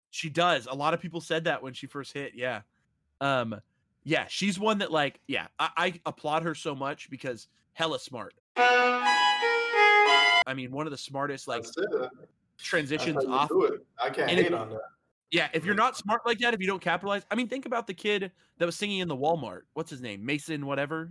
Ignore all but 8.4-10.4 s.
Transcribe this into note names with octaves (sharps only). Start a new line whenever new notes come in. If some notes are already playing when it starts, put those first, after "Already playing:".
B3
G#5 B5
A#4
G#4
F5 B5